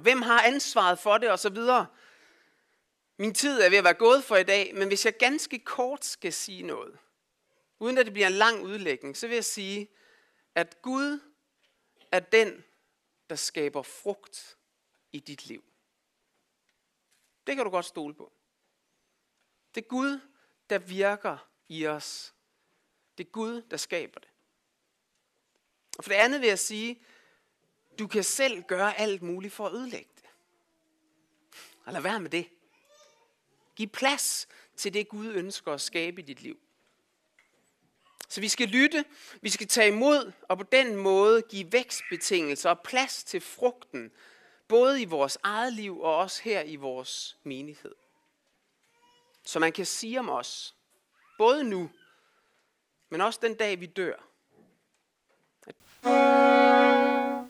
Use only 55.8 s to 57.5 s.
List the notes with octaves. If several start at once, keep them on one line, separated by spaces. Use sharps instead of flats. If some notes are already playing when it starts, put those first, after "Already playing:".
B3 C#4